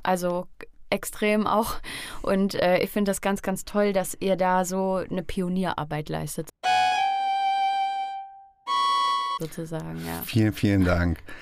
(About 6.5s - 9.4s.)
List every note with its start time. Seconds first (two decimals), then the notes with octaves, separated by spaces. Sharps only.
6.64 F#5 G#5
6.98 G5
8.68 B5 C#6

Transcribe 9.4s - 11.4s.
sozusagen. Ja. Vielen, vielen Dank.